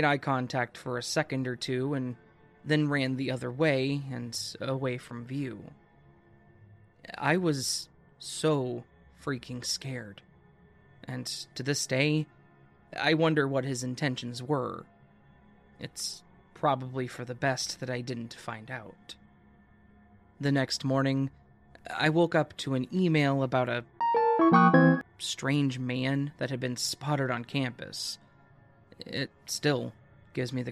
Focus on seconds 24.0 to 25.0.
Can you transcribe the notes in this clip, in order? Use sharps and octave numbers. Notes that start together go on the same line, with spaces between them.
A#5
A#4 A5
E4 C#6
F3 A#3 G5 C#6 D#6 F#6
E3 C4 G#6